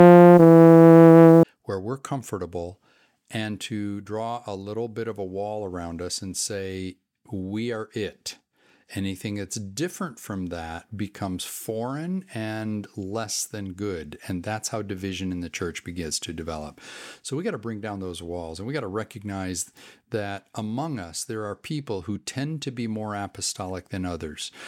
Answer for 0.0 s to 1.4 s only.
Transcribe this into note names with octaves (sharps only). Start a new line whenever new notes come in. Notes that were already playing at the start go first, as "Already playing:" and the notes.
Already playing: F3
E3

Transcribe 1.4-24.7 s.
where we're comfortable, and to draw a little bit of a wall around us and say, we are it. Anything that's different from that becomes foreign and less than good. And that's how division in the church begins to develop. So we got to bring down those walls and we got to recognize that among us, there are people who tend to be more apostolic than others.